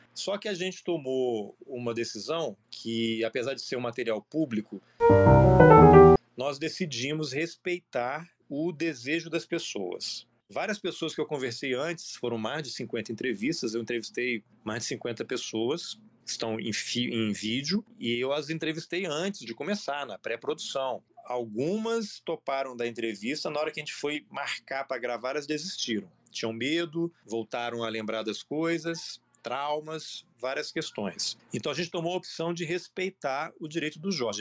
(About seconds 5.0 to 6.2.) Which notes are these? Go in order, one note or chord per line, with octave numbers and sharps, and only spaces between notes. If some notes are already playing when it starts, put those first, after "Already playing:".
Already playing: A#4
G2
C2
F#3
D#3 B4
A4
E2
G#4
G4